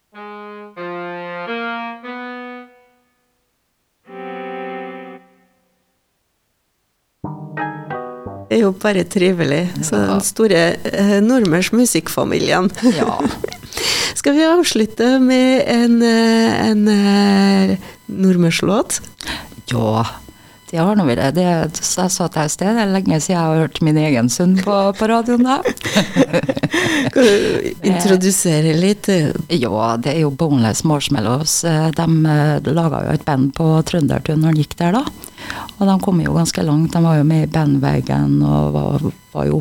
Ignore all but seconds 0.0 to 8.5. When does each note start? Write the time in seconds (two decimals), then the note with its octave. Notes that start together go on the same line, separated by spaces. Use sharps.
0.14 G#3
0.78 F3
1.47 A#3
2.04 B3
4.09 F#3 B3 C4 G4
7.24 D3 D#3 G3
7.57 D#4 G#4 A4 G#5
7.90 B3 F#4 G4 D#5
8.26 G2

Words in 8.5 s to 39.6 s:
er jo bare trivelig. Så den store eh, nordmørs musikkfamilien. Ja. Skal vi avslutte med en, en, en eh, nordmørslåt? Ja, det har nå vel det. det. Så jeg sa til deg i sted, det er lenge siden jeg har hørt min egen sønn på, på radioen da. Kan du introdusere litt? Ja, det er jo Boneless Marshmallows. Eh, De eh, laga jo et band på Trøndertun når de gikk der, da. Og de kom jo ganske langt. De var jo med i bandwagon og var, var jo